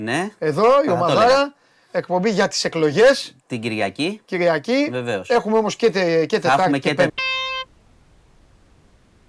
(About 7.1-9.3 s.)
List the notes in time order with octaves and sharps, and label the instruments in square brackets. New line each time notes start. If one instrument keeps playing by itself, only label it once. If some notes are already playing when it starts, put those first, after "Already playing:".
[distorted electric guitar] C5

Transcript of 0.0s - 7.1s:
Ναι. Εδώ η το ομαδάρα. έλεγα. Εκπομπή για τις εκλογές. Την Κυριακή Κυριακή. Βεβαίως. Έχουμε όμως και, τε, και θα Τετάρτη έχουμε και, και Πέμπτη.